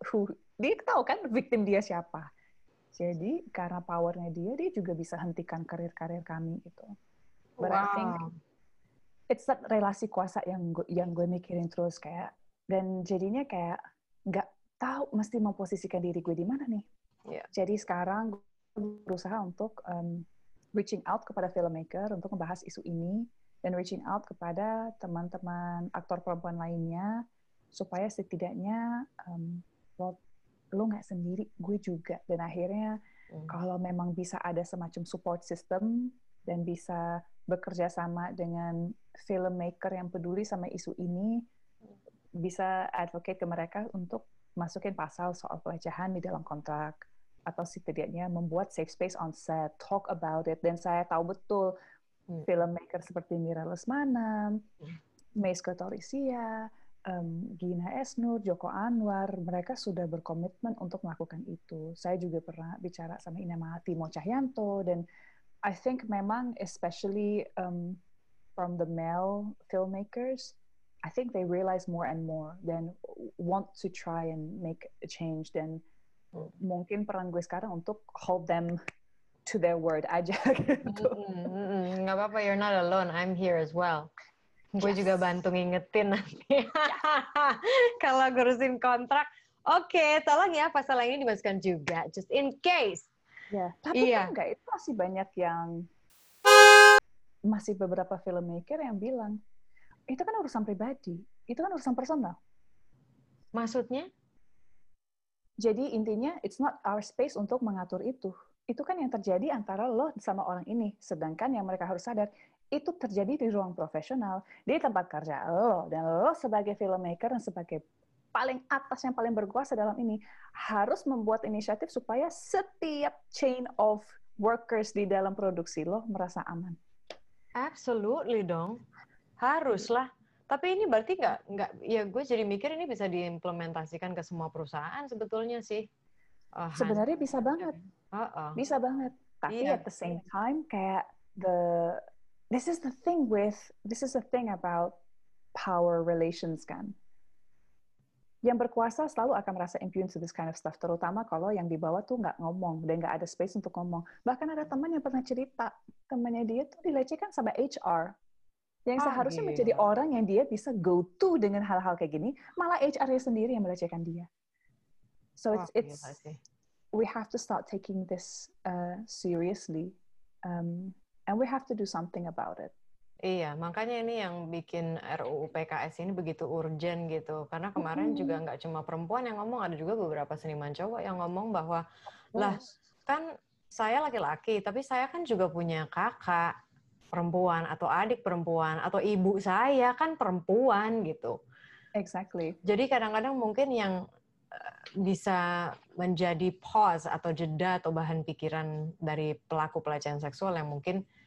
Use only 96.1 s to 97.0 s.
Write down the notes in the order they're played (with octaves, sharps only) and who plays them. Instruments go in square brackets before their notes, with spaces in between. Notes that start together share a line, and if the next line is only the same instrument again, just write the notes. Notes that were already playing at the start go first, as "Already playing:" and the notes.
[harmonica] G#4 C5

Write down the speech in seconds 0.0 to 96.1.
who, dia tahu kan victim dia siapa. Jadi karena powernya dia, dia juga bisa hentikan karir-karir kami gitu. But wow. I think it's that relasi kuasa yang gue, yang gue mikirin terus kayak dan jadinya kayak nggak tahu mesti memposisikan diri gue di mana nih. Yeah. Jadi sekarang gue berusaha untuk um, reaching out kepada filmmaker untuk membahas isu ini dan reaching out kepada teman-teman aktor perempuan lainnya supaya setidaknya um, lo lo nggak sendiri gue juga dan akhirnya hmm. kalau memang bisa ada semacam support system dan bisa bekerja sama dengan filmmaker yang peduli sama isu ini bisa advocate ke mereka untuk masukin pasal soal pelecehan di dalam kontrak atau setidaknya membuat safe space on set, talk about it dan saya tahu betul hmm. filmmaker seperti Mira Lesmana, hmm. Meis Kotorisia, um, Gina Esnur, Joko Anwar, mereka sudah berkomitmen untuk melakukan itu. Saya juga pernah bicara sama Inama Timo Cahyanto, dan I think memang especially um, from the male filmmakers, I think they realize more and more dan want to try and make a change dan hmm. mungkin peran gue sekarang untuk hold them to their word aja gitu. Mm, mm, mm, Nggak apa-apa, you're not alone. I'm here as well. Gue juga bantu ngingetin nanti. Kalau ngurusin kontrak, oke, okay, tolong ya pasal ini dimasukkan juga, just in case. Ya, tapi iya. kan enggak, itu masih banyak yang,